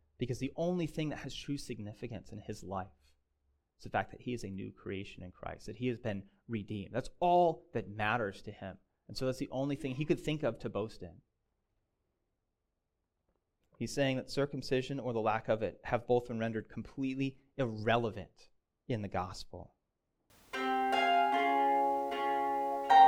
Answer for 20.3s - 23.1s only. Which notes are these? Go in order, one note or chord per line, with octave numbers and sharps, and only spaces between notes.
C4 G4
F5 G#5
C#4 F4 G#4
C#4 F4 G#4
A#3 C#4 G5 A#5